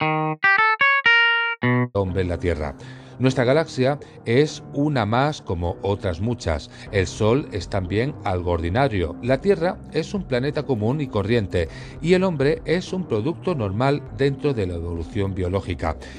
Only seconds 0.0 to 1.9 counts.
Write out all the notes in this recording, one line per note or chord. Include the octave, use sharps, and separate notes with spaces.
D#3
G4
A4
C#5
A#4
B2